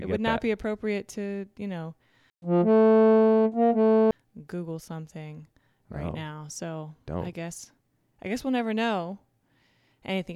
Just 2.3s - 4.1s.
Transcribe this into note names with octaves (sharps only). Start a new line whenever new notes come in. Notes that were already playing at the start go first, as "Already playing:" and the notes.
F3
A3
A#3
A3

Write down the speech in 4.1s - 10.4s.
Google something right No. now. So Don't. I guess I guess we'll never know anything